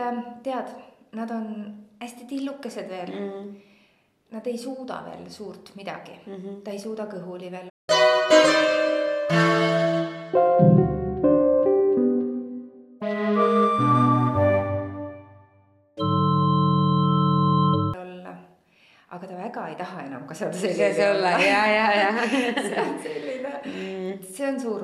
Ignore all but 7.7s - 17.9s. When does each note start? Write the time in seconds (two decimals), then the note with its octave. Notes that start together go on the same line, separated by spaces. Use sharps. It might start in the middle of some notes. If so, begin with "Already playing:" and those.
7.89 F#4 B4 D#5
8.30 C4 D#4 B4
8.44 C5 D5
9.30 E3 A3
10.34 F#4 C5 F5
10.59 B2 D3 E3 G3
10.78 D2 F#4
11.24 D4 C5 D5
11.66 G4
11.97 B3
13.01 G#3 D#5 E5
13.35 A#4 D6
13.78 B2 D4
14.35 G2 D5
15.99 G#2 D3 F#3 C6 E6